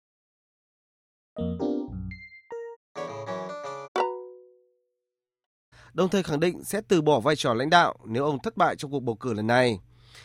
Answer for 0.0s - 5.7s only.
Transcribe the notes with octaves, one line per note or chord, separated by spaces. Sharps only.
F2 A#3 D#5
B3 C4 D4 F4 G4 A#4
A#1 F#2
C7
A#4 A#5
E2 D3 C#5 B5
A2 C#3
F#2 E3 C#4
D4
C#3 D4 D5
F#4 B4 A#5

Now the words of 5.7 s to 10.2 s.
đồng thời khẳng định sẽ từ bỏ vai trò lãnh đạo nếu ông thất bại trong cuộc bầu cử lần này.